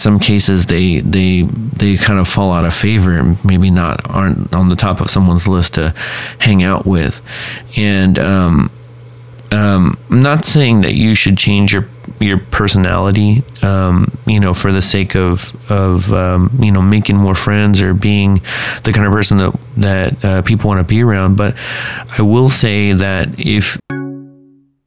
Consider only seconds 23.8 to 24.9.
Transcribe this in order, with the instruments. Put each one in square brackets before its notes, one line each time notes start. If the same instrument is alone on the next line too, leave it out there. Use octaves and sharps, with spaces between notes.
[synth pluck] C#3 C#4 F#4